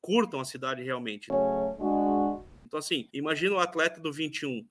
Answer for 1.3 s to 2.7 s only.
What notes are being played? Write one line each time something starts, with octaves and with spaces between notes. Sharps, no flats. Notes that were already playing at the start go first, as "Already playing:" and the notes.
Already playing: C#3 F#3 A3 C#4
G#3 D4 F#4